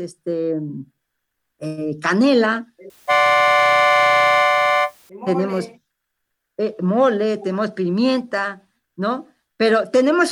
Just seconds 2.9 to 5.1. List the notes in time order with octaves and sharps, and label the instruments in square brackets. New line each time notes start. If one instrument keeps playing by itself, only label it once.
[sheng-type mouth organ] D5 F#5 C6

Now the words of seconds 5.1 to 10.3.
tenemos eh, mole, tenemos pimienta, ¿no? Pero tenemos